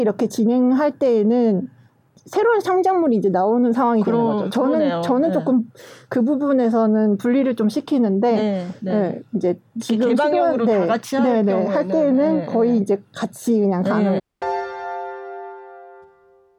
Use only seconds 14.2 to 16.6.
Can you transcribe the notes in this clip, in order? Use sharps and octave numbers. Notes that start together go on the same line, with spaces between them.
G4 C5 F5 A5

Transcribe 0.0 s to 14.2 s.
이렇게 진행할 때에는 새로운 상장물이 이제 나오는 상황이 그러, 되는 거죠. 저는 그러네요. 저는 네. 조금 그 부분에서는 분리를 좀 시키는데 네, 네. 네 이제 지금 개방형으로 다 네, 같이 네, 네, 할 때는 거의 이제 같이 그냥 가는